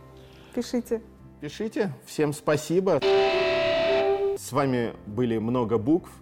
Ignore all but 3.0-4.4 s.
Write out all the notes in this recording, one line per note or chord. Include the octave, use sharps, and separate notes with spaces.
D4 E4 G4
F#4
G4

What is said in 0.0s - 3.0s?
Пишите. Пишите. Всем спасибо.